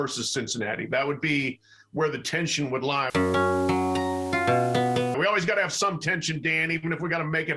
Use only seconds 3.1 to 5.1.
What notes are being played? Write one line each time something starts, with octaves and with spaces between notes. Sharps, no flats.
F#2
C#4
F#3
A#5
F4
B2
B3
B3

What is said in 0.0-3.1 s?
versus Cincinnati. That would be where the tension would lie.